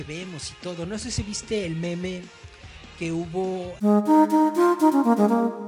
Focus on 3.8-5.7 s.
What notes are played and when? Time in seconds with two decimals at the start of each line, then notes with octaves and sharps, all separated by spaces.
3.81 G#3
4.06 D#4
4.31 D#4
4.56 F4
4.80 D#4
4.92 C#4
5.04 A#3
5.17 G#3
5.29 A#3